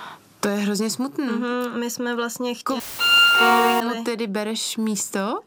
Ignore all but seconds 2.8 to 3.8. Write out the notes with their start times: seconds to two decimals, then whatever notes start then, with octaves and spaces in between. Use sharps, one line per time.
3.00 F6
3.37 A#3 F#4